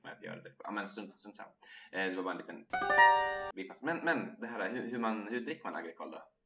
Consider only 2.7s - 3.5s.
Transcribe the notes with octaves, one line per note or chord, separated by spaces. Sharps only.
F#5
G4
D5
A#5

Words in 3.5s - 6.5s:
bipass. Men, men det här, hur, hur, man, hur dricker man agricole då?